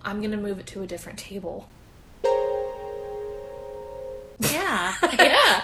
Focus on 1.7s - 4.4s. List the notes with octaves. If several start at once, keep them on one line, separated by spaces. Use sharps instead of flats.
G#4 A#4 C5 C#5 G5 A#5